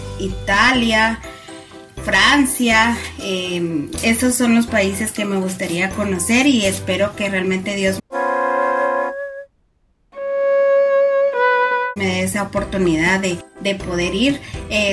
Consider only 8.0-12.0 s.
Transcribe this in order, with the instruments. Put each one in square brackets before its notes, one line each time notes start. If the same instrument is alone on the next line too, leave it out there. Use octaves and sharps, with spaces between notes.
[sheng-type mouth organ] B3 C#4 F4 [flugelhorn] C5 [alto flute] C#5
[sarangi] C#5
B4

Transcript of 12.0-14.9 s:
me dé esa oportunidad de, de poder ir,